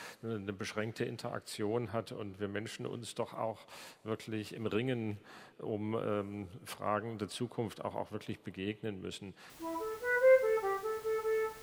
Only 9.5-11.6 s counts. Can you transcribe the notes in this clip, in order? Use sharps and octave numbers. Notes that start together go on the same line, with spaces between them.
E4
A4
B4
C5
A4
G4
A4
A4
A4